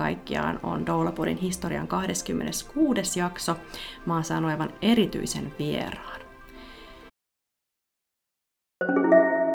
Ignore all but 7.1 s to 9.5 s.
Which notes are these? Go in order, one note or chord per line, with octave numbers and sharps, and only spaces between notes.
C5
C#4
G#4
E4
E5